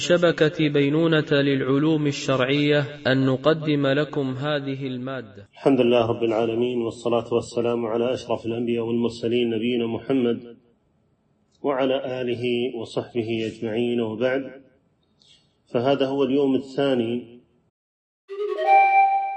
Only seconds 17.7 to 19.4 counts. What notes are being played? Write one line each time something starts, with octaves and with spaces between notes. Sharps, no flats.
G4
G#4
F#4
D#5
G5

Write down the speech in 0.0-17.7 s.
شبكة بينونة للعلوم الشرعية أن نقدم لكم هذه المادة. الحمد لله رب العالمين والصلاة والسلام على أشرف الأنبياء والمرسلين نبينا محمد وعلى آله وصحبه أجمعين وبعد. فهذا هو اليوم الثاني